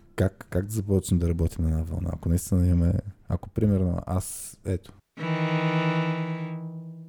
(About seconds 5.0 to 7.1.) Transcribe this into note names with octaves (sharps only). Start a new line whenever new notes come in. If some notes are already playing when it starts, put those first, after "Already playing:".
D#3 E3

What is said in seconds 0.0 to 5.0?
как, как да започнем да работим на една вълна? Ако наистина имаме, ако примерно аз, ето,